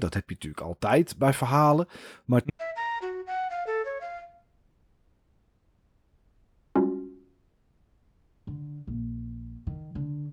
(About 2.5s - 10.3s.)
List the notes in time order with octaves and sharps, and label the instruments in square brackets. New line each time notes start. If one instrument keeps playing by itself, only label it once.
[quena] E5
A#5
F#4
F#5
F5
A4
C#5
F5
[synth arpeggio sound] G3 G#3 C#4 F4 F#4
[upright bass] D3
A#1
D#3
D3